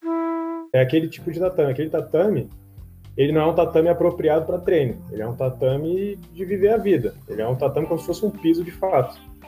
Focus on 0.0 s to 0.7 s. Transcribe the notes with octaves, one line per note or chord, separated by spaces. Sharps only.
E4